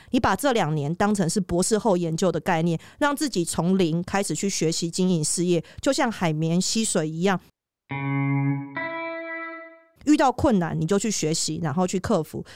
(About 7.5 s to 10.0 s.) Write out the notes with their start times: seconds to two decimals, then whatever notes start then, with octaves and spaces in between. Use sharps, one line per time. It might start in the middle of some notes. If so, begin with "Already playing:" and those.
7.91 C#3
8.77 E4